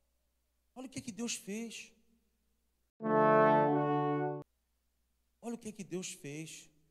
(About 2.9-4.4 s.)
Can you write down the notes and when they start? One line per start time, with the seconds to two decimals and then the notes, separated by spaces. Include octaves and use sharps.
3.03 D3 F3 A3
3.71 D4 F#4